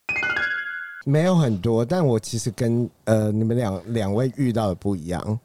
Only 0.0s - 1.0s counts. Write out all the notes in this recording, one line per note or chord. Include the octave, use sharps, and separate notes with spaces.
D#7
C7
F#6
F6
G#6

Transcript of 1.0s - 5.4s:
没有很多，但我其实跟呃你们两两位遇到的不一样。